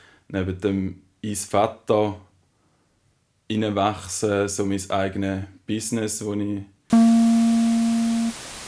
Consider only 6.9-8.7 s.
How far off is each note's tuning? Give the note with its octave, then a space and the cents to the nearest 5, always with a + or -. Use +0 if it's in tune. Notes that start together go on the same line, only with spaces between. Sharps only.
A#3 -25